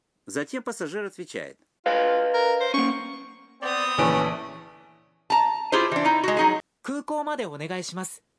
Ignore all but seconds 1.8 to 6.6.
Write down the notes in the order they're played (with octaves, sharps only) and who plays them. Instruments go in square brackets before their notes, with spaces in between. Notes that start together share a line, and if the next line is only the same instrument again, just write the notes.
[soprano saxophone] F4 [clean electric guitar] B4 D#5 F5
[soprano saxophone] A#4
C5
[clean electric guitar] A#3 C#4 [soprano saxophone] C#6
[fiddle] B3 D#6 [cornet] C4 [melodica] D5
[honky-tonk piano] A#1 E3 D7 [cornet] A3 [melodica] C#4
[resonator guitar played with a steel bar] A5 A#5
E4 F4 G4 G#4 C5
E3 D4
D#4 E4
G#3 F#4
F#3 D#4 G#4